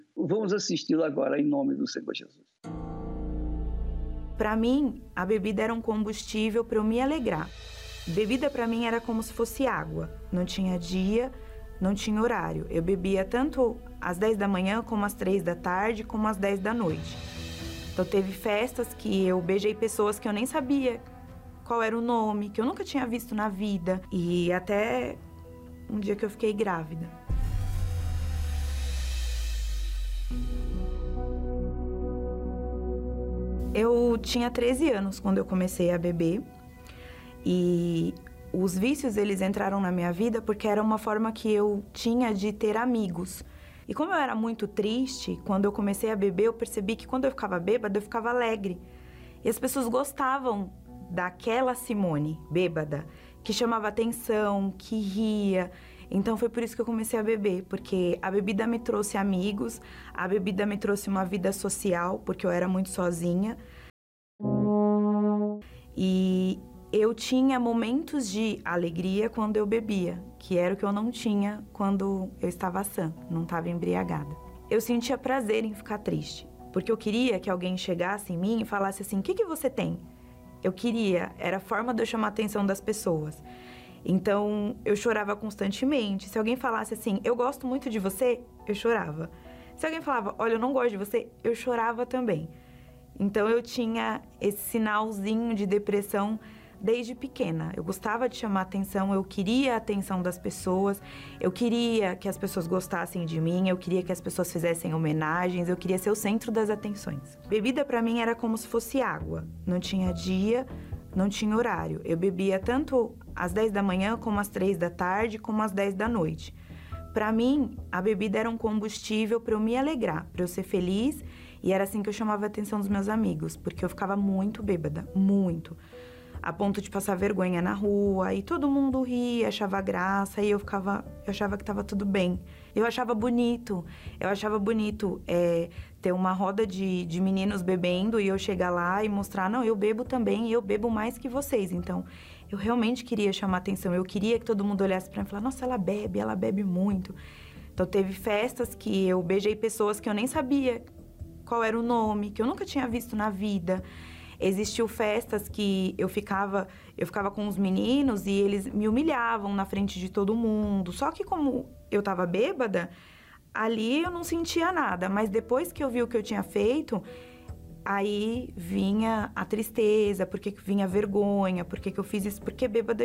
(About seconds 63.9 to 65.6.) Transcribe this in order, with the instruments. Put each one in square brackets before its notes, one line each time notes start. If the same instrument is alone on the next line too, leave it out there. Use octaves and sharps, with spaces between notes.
[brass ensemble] E2 C3 E3 G3 G#3